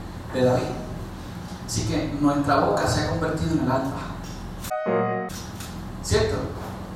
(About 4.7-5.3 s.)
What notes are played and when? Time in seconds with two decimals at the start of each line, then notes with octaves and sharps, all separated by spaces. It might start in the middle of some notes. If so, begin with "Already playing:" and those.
Already playing: D#5 F#5
4.86 A#2 F#3 A#3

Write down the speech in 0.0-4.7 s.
de David. Así que nuestra boca se ha convertido en el alfa.